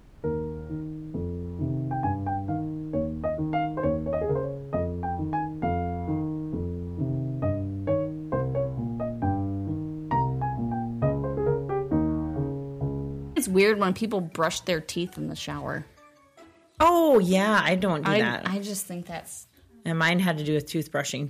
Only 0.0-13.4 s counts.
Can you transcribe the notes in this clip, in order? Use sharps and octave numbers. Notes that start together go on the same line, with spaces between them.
D#2 A#4
D#3
F2
C3 D#3
G5
G2 G#5
G5
D#3 F5
D#2 C#5
D#5
D#3
F5
C5
D#2 C#5
C#5
D#5
G#4
C#3 A#4
C5
C#5
F2 D#5
G5
D#3
G#5
F2 F5
D#3
F2
C3 D#3
G2 D#5
D#3 C#5
C2 C5
C#5
A#2
D#5
G2 G5
D#3
C2 A#5
G#5
A#2
G5
C#2 D#5
C5
G#4
C#3 A#4
G4
D#2 D#4
C#3
C#2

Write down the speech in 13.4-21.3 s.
it's weird when people brush their teeth in the shower. Oh yeah, I don't do I, that. I just think that's and mine had to do with toothbrushing